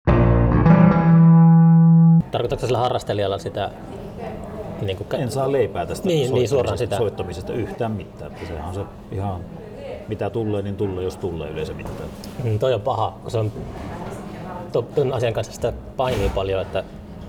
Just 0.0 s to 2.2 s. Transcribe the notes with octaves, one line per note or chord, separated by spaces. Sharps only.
A#1 A#2
D2
E3 G3
E3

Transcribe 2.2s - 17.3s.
tarkoitatko sillä harrastelijalla sitä niin kuin, En saa leipää tästä Niin, niin, suoraan soittamisesta- sitä. soittamisesta yhtään mitään. Että sehän on se ihan mitä tulee, niin tulee, jos tulee yleensä mitään. Mm, toi on paha, kun se on ton asian kanssa sitä painii paljon, että,